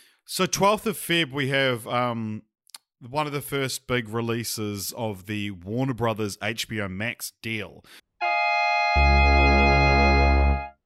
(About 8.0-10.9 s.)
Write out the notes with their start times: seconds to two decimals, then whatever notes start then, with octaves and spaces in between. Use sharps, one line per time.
8.22 D#5 F5 G#5
8.96 C#2